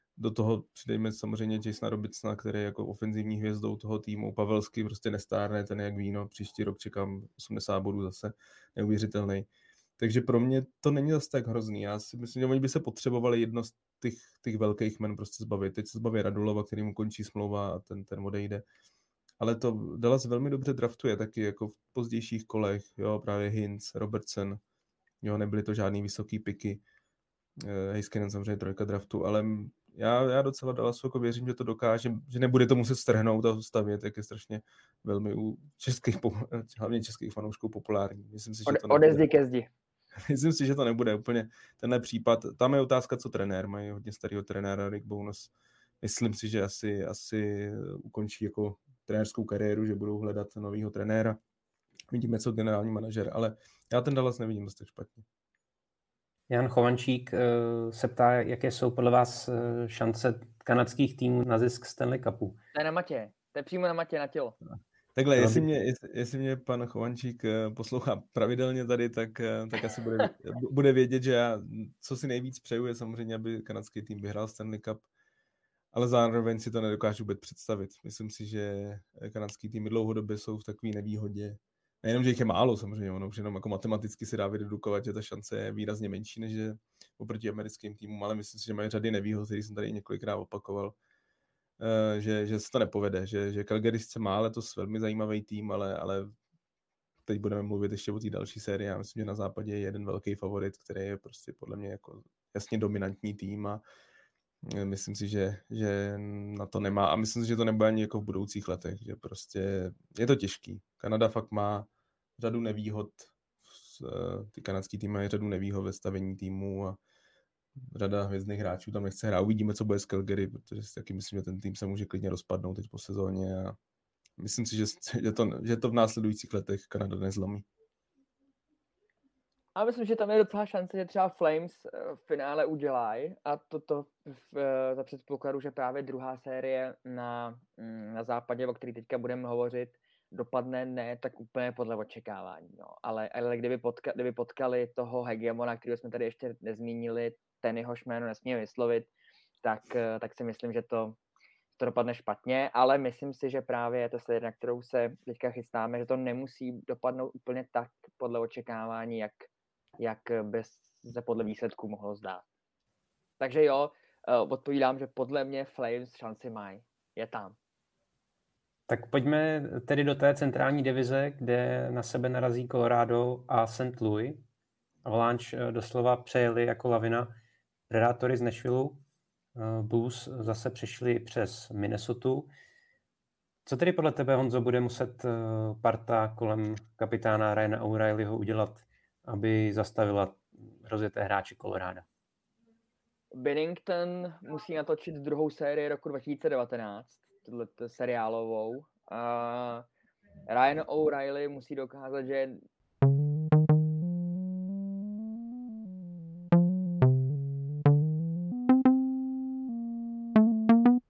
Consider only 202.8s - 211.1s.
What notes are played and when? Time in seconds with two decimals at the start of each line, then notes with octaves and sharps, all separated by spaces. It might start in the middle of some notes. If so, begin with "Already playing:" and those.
203.02 C#3
203.19 D3
203.36 D#3
203.52 D#3
203.69 D#3
204.02 F3
204.36 F#3
204.69 G3
205.02 G#3
205.19 A3
205.35 A#3
205.52 B3
205.69 A3
205.85 F#3
206.02 F3
206.19 E3
206.35 F3
206.52 F3
206.69 F#3
206.86 F3
207.02 C3
207.30 D3
207.35 C#3
207.69 D3
207.85 D3
208.02 D#3
208.19 E3
208.36 F3
208.52 B3
208.69 C4
208.85 C4
209.69 A#3
210.36 A3
210.47 A#3
210.52 A3
210.69 A#3
210.85 B3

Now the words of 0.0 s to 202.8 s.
do toho přidejme samozřejmě Jasona Robicna, který je jako ofenzivní hvězdou toho týmu. Pavelsky prostě nestárne, ten jak víno. Příští rok čekám 80 bodů zase, neuvěřitelný. Takže pro mě to není zase tak hrozný. Já si myslím, že oni by se potřebovali jedno z těch, těch velkých men prostě zbavit. Teď se zbaví Radulova, který mu končí smlouva a ten, ten odejde. Ale to Dallas velmi dobře draftuje taky jako v pozdějších kolech, jo, právě Hinz, Robertson, jo, nebyly to žádný vysoký piky, eh, Heiskinen samozřejmě trojka draftu, ale já, já docela Dallasu jako věřím, že to dokáže, že nebude to muset strhnout a stavět, jak je strašně velmi u českých, hlavně českých fanoušků populární. Myslím si, že to Ode zdi ke zdi. Myslím si, že to nebude úplně tenhle případ. Tam je otázka, co trenér. Mají hodně starého trenéra Rick Bonus. Myslím si, že asi, asi ukončí jako trenérskou kariéru, že budou hledat nového trenéra. Vidíme, co generální manažer, ale já ten Dallas nevidím dost tak špatně. Jan Chovančík eh, se ptá, jaké jsou podle vás eh, šance kanadských týmů na zisk Stanley Cupu. To je na matě, to je přímo na matě, na tělo. Takhle, jestli mě, jestli, jestli mě pan Chovančík eh, poslouchá pravidelně tady, tak, eh, tak asi bude, bude vědět, že já, co si nejvíc přeju, je samozřejmě, aby kanadský tým vyhrál Stanley Cup, ale zároveň si to nedokážu vůbec představit. Myslím si, že kanadský týmy dlouhodobě jsou v takové nevýhodě. Nejenom, že jich je málo samozřejmě, ono už jenom jako matematicky se dá vydedukovat, že ta šance je výrazně menší než je oproti americkým týmům, ale myslím si, že mají řady nevýhod, který jsem tady několikrát opakoval Eh, že, že se to nepovede, že, že Calgary sice má letos velmi zajímavý tým, ale, ale teď budeme mluvit ještě o té další sérii. Já myslím, že na západě je jeden velký favorit, který je prostě podle mě jako jasně dominantní tým a eh, myslím si, že, že na to nemá a myslím si, že to nebude ani jako v budoucích letech, že prostě je to těžký. Kanada fakt má řadu nevýhod, eh, ty kanadský týmy mají řadu nevýhod ve stavení týmu a řada hvězdných hráčů tam nechce hrát. Uvidíme, co bude s Calgary, protože si taky myslím, že ten tým se může klidně rozpadnout teď po sezóně a myslím si, že, že, to, že to v následujících letech Kanada nezlomí. A myslím, že tam je docela šance, že třeba Flames eh, v finále udělají a toto v, eh, za předpokladu, že právě druhá série na, mm, na západě, o který teďka budeme hovořit, dopadne ne tak úplně podle očekávání. No. Ale, ale kdyby, potka, kdyby potkali toho hegemona, kterého jsme tady ještě nezmínili, ten jehož jméno nesmíme vyslovit, tak, tak si myslím, že to, to dopadne špatně, ale myslím si, že právě je to série, na kterou se teďka chystáme, že to nemusí dopadnout úplně tak podle očekávání, jak, jak by se podle výsledků mohlo zdát. Takže jo, eh, odpovídám, že podle mě Flames šanci mají. Je tam. Tak pojďme tedy do té centrální divize, kde na sebe narazí Colorado a St. Louis. Avalanche eh, doslova přejeli jako lavina Predatory z Nashville. Eh, Blues zase přišli přes Minnesota. Co tedy podle tebe, Honzo, bude muset parta kolem kapitána Ryana O'Reillyho udělat, aby zastavila rozjeté hráči Colorado? Bennington musí natočit druhou sérii roku 2019, tuhle seriálovou. A Ryan O'Reilly musí dokázat, že je